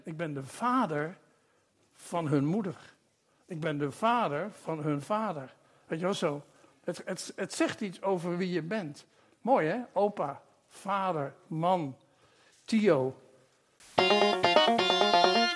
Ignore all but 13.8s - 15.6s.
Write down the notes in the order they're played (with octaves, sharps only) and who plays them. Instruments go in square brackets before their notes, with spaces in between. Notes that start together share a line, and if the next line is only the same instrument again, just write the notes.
[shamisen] F#3 [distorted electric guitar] F4
[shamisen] G#3
G#3
F#3
[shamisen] F3 [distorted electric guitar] F4
[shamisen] D#4 [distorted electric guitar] F#4
[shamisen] A#3
[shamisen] F#3 [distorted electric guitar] F4
[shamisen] F#3
G#3
F3
F#3
A#3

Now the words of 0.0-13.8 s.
Ik ben de vader van hun moeder. Ik ben de vader van hun vader. Weet je wel zo? Het, het, het zegt iets over wie je bent. Mooi hè? Opa, vader, man, Tio,